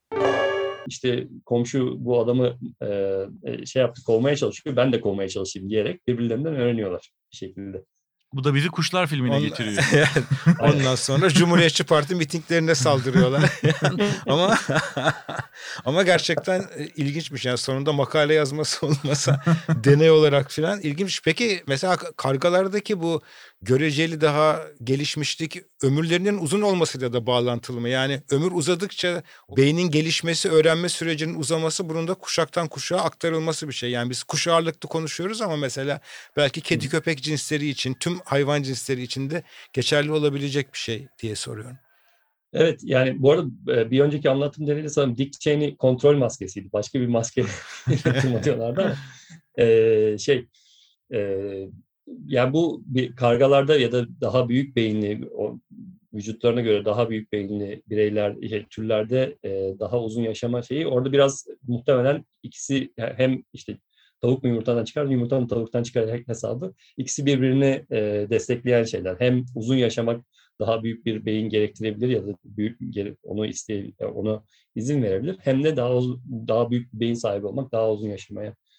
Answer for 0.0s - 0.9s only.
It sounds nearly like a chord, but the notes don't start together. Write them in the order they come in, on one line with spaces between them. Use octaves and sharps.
A4 G4 D5 C#5